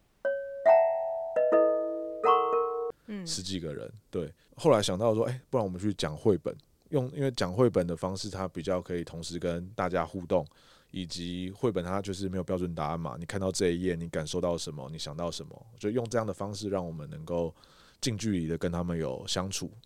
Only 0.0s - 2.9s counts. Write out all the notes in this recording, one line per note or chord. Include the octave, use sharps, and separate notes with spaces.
C#5
E5 F#5 G5 A5 A#5
B4 D#5
E4 A4 B4 D#5
A4 A#4 F#5 A#5 C6 C#6
A#4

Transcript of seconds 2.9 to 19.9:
嗯，十几个人。对。后来想到说，哎，不然我们去讲绘本，用因为讲绘本的方式，他比较可以同时跟大家互动，以及绘本它就是没有标准答案嘛。你看到这一页，你感受到什么？你想到什么？就用这样的方式，让我们能够。近距离的跟他们有相处。